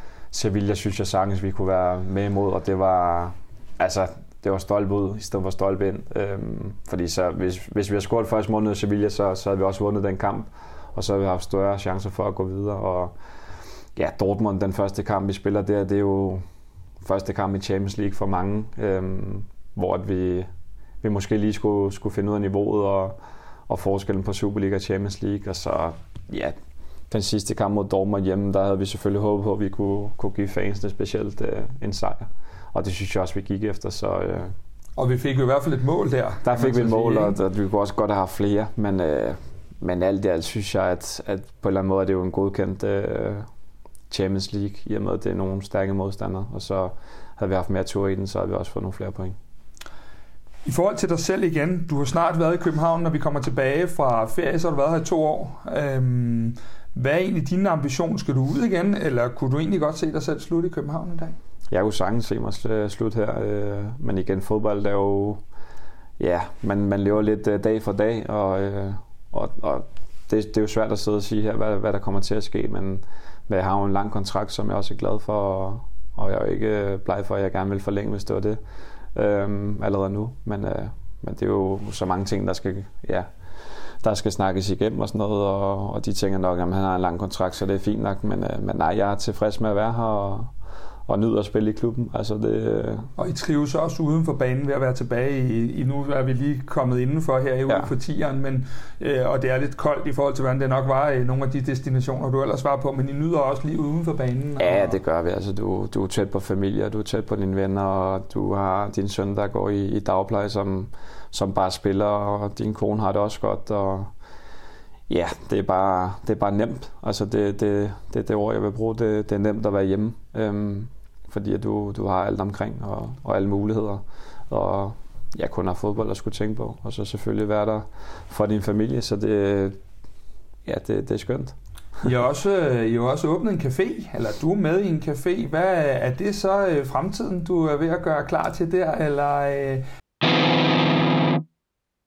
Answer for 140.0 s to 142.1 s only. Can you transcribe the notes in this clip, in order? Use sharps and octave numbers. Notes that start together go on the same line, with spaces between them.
D#3 F3 B3 C4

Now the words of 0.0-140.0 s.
Sevilla synes jeg sagtens, vi kunne være med imod, og det var, altså, det var stolpe ud, i stedet for stolpe ind. Øhm, fordi så, hvis, hvis vi havde scoret første måned i Sevilla, så, så havde vi også vundet den kamp, og så havde vi haft større chancer for at gå videre, og ja, Dortmund, den første kamp, vi spiller der, det er jo første kamp i Champions League for mange, øhm, hvor at vi, vi måske lige skulle, skulle finde ud af niveauet og, og forskellen på Superliga og Champions League, og så ja, den sidste kamp mod Dortmund hjemme, der havde vi selvfølgelig håbet på, at vi kunne, kunne give fansene specielt øh, en sejr. Og det synes jeg også, vi gik efter, så... Øh, og vi fik jo i hvert fald et mål der. Der fik vi et mål, og, og vi kunne også godt have haft flere, men, øh, men alt i alt synes jeg, at, at på en eller anden måde er det jo en godkendt øh, Champions League, i og med at det er nogle stærke modstandere, og så havde vi haft mere tur i den, så havde vi også fået nogle flere point. I forhold til dig selv igen, du har snart været i København, når vi kommer tilbage fra ferie, så har du været her i to år. Øhm, hvad er egentlig din ambition? Skal du ud igen, eller kunne du egentlig godt se dig selv slutte i København en dag? Jeg kunne sagtens se mig slutte her, øh, men igen, fodbold er jo... Ja, man, man lever lidt øh, dag for dag, og, øh, og, og det, det er jo svært at sidde og sige her, hvad, hvad der kommer til at ske, men men jeg har jo en lang kontrakt, som jeg også er glad for, og, og jeg er jo ikke bleg for, at jeg gerne vil forlænge, hvis det var det, øhm, allerede nu. Men, øh, men det er jo så mange ting, der skal ja, der skal snakkes igennem og sådan noget, og, og de tænker nok, at han har en lang kontrakt, så det er fint nok, men, øh, men nej, jeg er tilfreds med at være her, og, og nyder at spille i klubben. Altså det, øh, og I trives også uden for banen ved at være tilbage i, i nu er vi lige kommet indenfor her i ja. for tieren, men, øh, og det er lidt koldt i forhold til, hvordan det nok var i nogle af de destinationer, du ellers var på, men I nyder også lige uden for banen. Ja, det gør vi. Altså, du, du er tæt på familie, du er tæt på dine venner, og du har din søn, der går i, i dagpleje, som, som bare spiller, og din kone har det også godt, og ja, det er bare, det er bare nemt. Altså det, det, det det ord, jeg vil bruge. Det, det er nemt at være hjemme. Øhm, fordi at du, du har alt omkring og, og alle muligheder. Og jeg kun har fodbold at skulle tænke på. Og så selvfølgelig være der for din familie. Så det, ja, det, det er skønt. I har også, øh, I har også åbnet en café, eller du er med i en café. Hvad er det så øh, fremtiden, du er ved at gøre klar til der, eller øh,